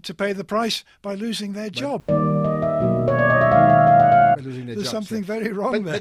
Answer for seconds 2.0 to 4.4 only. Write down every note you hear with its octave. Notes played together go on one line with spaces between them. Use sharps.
D#3 G3 A#3 D5
D#5
E5
B2 F#3 A#3
C#5
D5
D#5
E5
D#3 G#3 F5
E5
F5
F#5
F5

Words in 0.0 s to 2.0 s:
to pay the price by losing their job.